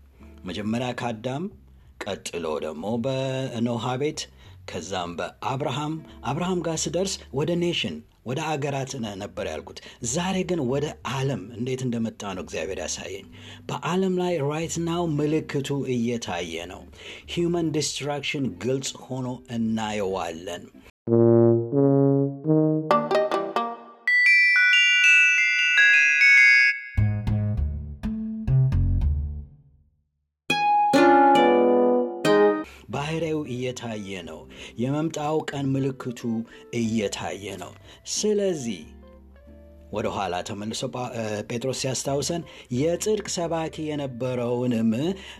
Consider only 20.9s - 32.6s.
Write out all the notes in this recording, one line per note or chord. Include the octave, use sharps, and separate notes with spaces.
A#2
C#3
D#3
A#3 D4
G4 D#5
E3 G3
A#3
B6
D7
F#6
F7
E7
C7
F7
G#6
D#7
C#7
C7
G#2
G#2
D2
A3
C3
F1
D2
G#5
C#4 D4 F4
G#3 B3 D5
G#3 D#4 G5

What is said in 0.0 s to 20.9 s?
መጀመሪያ ከአዳም ቀጥሎ ደግሞ በኖሃ ቤት ከዛም በአብርሃም አብርሃም ጋር ስደርስ ወደ nation ወደ አገራት ነበር ያልኩት። ዛሬ ግን ወደ ዓለም እንዴት እንደመጣ ነው እግዚአብሔር ያሳየኝ። በዓለም ላይ right now ምልክቱ እየታየ ነው። human destruction ግልጽ ሆኖ እናየዋለን።